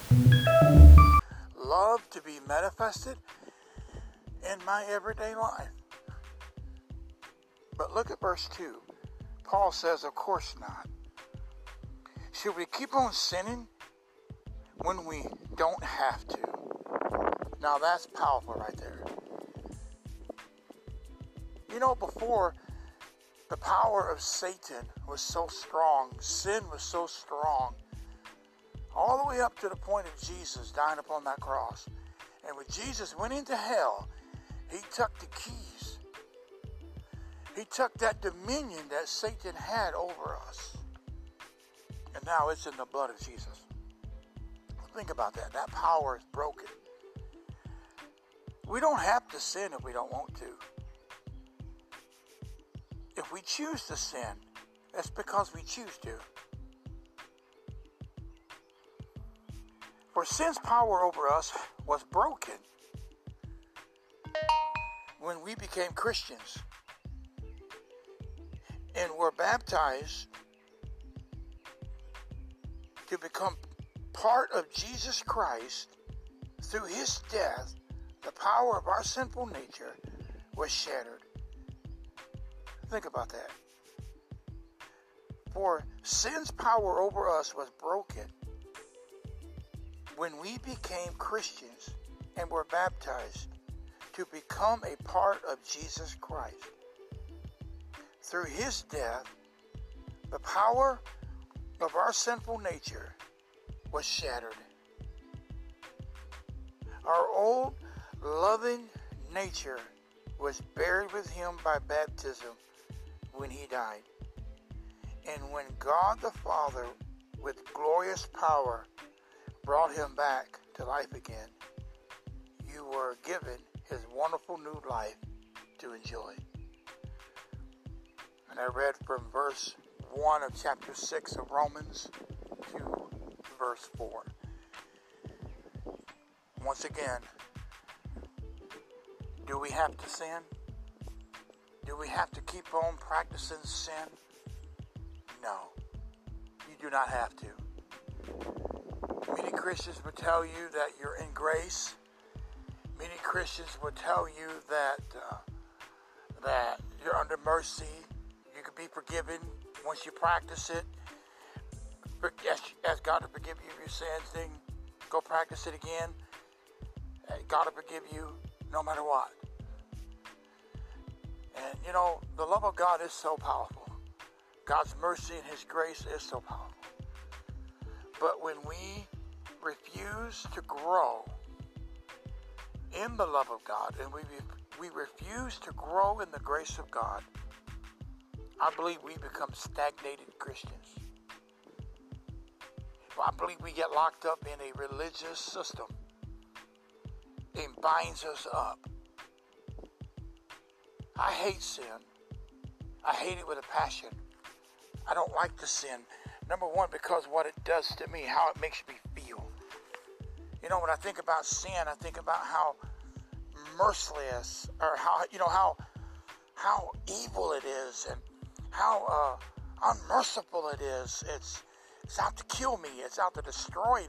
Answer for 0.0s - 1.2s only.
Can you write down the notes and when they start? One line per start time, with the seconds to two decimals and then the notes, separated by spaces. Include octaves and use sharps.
0.11 B2
0.32 G#6
0.47 E5
0.62 D3
0.77 D2
0.98 D6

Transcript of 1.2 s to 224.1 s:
love to be manifested in my everyday life. But look at verse 2. Paul says, Of course not. Should we keep on sinning when we don't have to? Now that's powerful right there. You know, before the power of Satan was so strong, sin was so strong, all the way up to the point of Jesus dying upon that cross. And when Jesus went into hell, he took the keys. He took that dominion that Satan had over us. And now it's in the blood of Jesus. Think about that. That power is broken. We don't have to sin if we don't want to. If we choose to sin, that's because we choose to. For sin's power over us was broken when we became Christians and were baptized to become part of Jesus Christ through his death, the power of our sinful nature was shattered. Think about that. For sin's power over us was broken when we became Christians and were baptized to become a part of Jesus Christ. Through his death, the power of our sinful nature was shattered. Our old loving nature was buried with him by baptism when he died. And when God the Father, with glorious power, brought him back to life again, you were given his wonderful new life to enjoy. And I read from verse 1 of chapter 6 of Romans to verse 4. Once again, do we have to sin? Do we have to keep on practicing sin? No, you do not have to. Many Christians will tell you that you're in grace Many Christians will tell you that uh, that you're under mercy. You can be forgiven once you practice it. Ask, God to forgive you of your sins. Then go practice it again. God will forgive you no matter what. And you know, the love of God is so powerful. God's mercy and His grace is so powerful. But when we refuse to grow in the love of God and we, we refuse to grow in the grace of God, I believe we become stagnated Christians. I believe we get locked up in a religious system. It binds us up. I hate sin. I hate it with a passion. I don't like the sin. Number one, because what it does to me, how it makes me feel. You know, when I think about sin, I think about how merciless, or how you know how how evil it is, and how uh, unmerciful it is. It's it's out to kill me. It's out to destroy